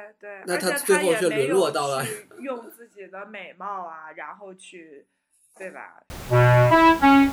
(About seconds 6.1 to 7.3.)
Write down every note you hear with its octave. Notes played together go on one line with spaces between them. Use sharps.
B2
E4
C#4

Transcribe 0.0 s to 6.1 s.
对，那他最后却沦落到了用自己的美貌啊，然后去，对吧？